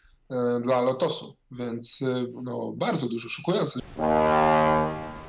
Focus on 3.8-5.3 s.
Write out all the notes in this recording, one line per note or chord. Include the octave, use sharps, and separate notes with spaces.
D#2